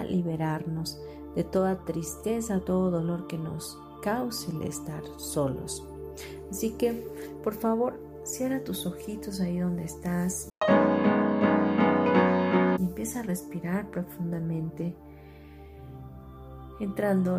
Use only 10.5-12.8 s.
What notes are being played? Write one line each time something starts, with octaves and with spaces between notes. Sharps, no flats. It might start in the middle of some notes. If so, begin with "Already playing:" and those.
D#5
F#2 D#3 G#3 B3 C#5
F#2 D#3 G#3 B3
F#2 D#3 G#3 B3 C#5
F#2 D#3 G#3 B3
B4
F#2 F#3 B3 C#5
F#2 F#3 B3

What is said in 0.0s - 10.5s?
liberarnos de toda tristeza, todo dolor que nos cause el estar solos. Así que, por favor, cierra tus ojitos ahí donde estás